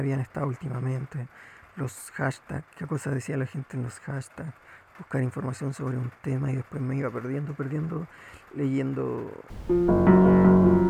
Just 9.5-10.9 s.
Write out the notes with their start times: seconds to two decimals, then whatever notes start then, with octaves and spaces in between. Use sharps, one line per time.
9.69 F3
9.88 F#1
10.07 F#2
10.25 F#1
10.45 F#2
10.63 F3